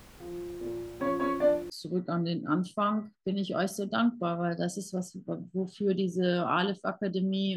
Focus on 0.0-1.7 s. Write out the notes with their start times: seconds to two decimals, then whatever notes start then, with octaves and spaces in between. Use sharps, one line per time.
0.20 F3
0.61 A#2
1.00 F3 C#4 C#5
1.20 C#4 C#5
1.40 F3 D4 D5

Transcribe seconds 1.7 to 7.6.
zurück an den Anfang bin ich euch so dankbar, weil das ist was, wofür diese Aleph-Akademie